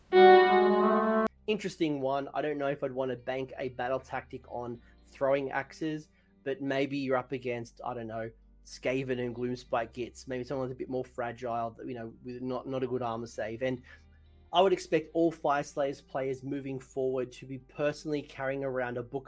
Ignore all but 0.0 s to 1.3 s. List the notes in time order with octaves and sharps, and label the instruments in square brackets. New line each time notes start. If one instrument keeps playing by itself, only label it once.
[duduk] G3 [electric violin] F#4
[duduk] G#3
G#3
A3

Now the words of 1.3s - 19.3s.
Interesting one. I don't know if I'd want to bank a battle tactic on throwing axes, but maybe you're up against, I don't know, Skaven and Gloomspite Gitz. Maybe someone's a bit more fragile, you know, with not, not a good armor save. And I would expect all Fyreslayers players moving forward to be personally carrying around a book